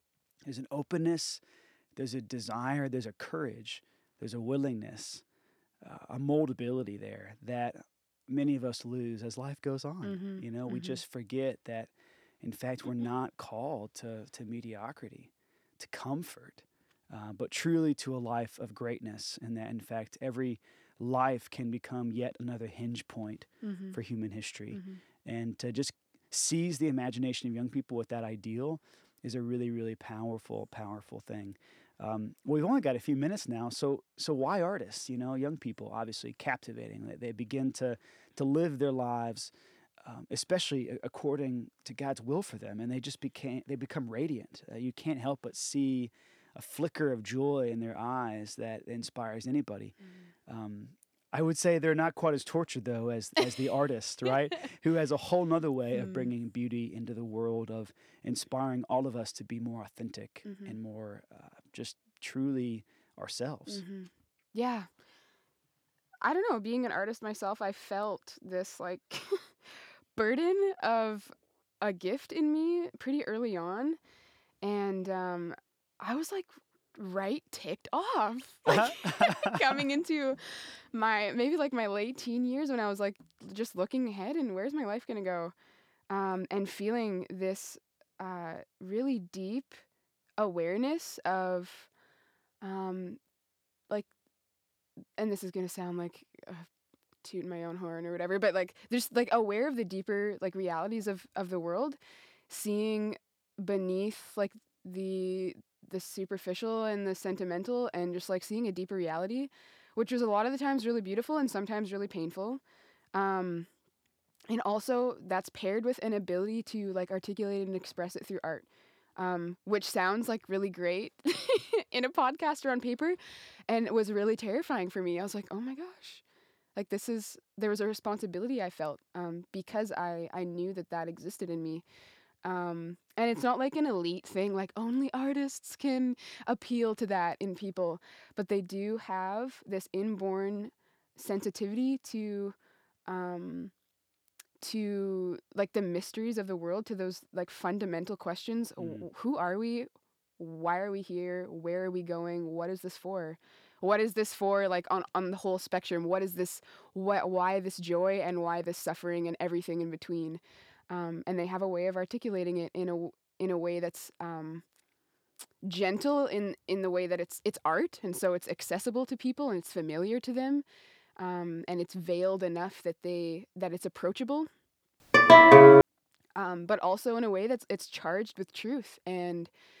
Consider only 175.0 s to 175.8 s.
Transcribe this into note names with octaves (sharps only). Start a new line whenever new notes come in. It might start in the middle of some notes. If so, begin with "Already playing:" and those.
D5
E4
C#3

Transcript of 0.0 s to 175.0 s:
there's an openness, there's a desire, there's a courage, there's a willingness, uh, a moldability there that many of us lose as life goes on. Mm-hmm. You know, mm-hmm. we just forget that, in fact, we're not called to, to mediocrity, to comfort, uh, but truly to a life of greatness. And that, in fact, every life can become yet another hinge point mm-hmm. for human history. Mm-hmm. And to just seize the imagination of young people with that ideal is a really, really powerful, powerful thing. Um, we've only got a few minutes now, so so why artists? You know, young people obviously captivating. They, they begin to to live their lives, um, especially according to God's will for them, and they just became they become radiant. Uh, you can't help but see a flicker of joy in their eyes that inspires anybody. Mm. Um, I would say they're not quite as tortured though as as the artist, right? Who has a whole nother way of mm. bringing beauty into the world of inspiring all of us to be more authentic mm-hmm. and more uh, just truly ourselves. Mm-hmm. Yeah. I don't know, being an artist myself, I felt this like burden of a gift in me pretty early on. And um, I was like right ticked off like coming into my maybe like my late teen years when I was like just looking ahead and where's my life gonna go um, and feeling this uh, really deep awareness of um, like and this is gonna sound like uh, tooting my own horn or whatever but like there's like aware of the deeper like realities of of the world seeing beneath like the the superficial and the sentimental and just like seeing a deeper reality, which was a lot of the times really beautiful and sometimes really painful. Um, and also that's paired with an ability to like articulate and express it through art. Um, which sounds like really great in a podcast or on paper and it was really terrifying for me. I was like, oh my gosh, like this is, there was a responsibility I felt um, because I, I knew that that existed in me. Um, and it's not like an elite thing, like only artists can appeal to that in people, but they do have this inborn sensitivity to um, to like the mysteries of the world to those like fundamental questions mm. who are we? Why are we here? Where are we going? What is this for? What is this for like on on the whole spectrum? What is this what why this joy and why this suffering and everything in between um, and they have a way of articulating it in a in a way that's um, gentle in in the way that it's it's art, and so it's accessible to people and it's familiar to them, um, and it's veiled enough that they that it's approachable,